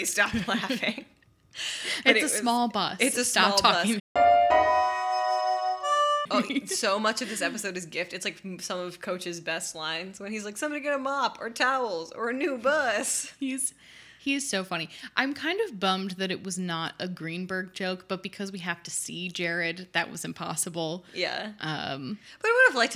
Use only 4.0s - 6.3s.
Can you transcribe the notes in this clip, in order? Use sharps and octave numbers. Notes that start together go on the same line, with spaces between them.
D5 F5
F#4 D#5 F#5 B5
D5